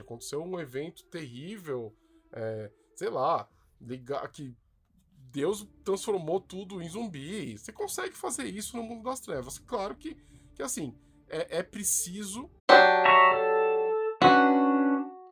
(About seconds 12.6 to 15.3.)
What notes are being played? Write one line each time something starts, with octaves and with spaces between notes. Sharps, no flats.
F#3 D4 G4
E5 A#5 C#6
A4
C#4 D4 F#4 B4